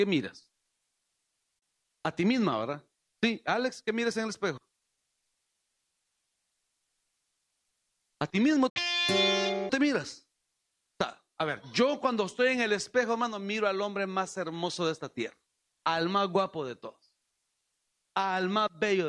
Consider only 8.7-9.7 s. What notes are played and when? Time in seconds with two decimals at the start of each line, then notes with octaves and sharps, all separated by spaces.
8.78 F4
9.09 G3 F#4 G#4